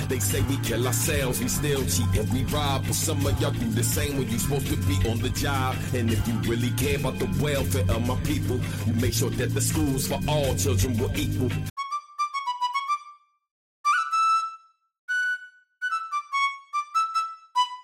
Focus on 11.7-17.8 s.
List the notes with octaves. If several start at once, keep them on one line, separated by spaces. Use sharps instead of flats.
C#6
D6
D6
C#6
B5
B5
C#6
D6
D6
F#6
E6
E6
F#6
F#6
E6
D6
C#6
D6
E6
E6
B5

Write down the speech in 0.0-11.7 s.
They say we kill ourselves, we still cheat and we rob. But some of y'all do the same when you supposed to be on the job. And if you really care about the welfare of my people, you make sure that the schools for all children were equal.